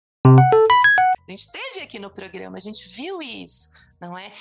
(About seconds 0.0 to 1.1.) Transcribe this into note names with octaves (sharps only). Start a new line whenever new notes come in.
C3
F#5
A4
B5
G#6
F#5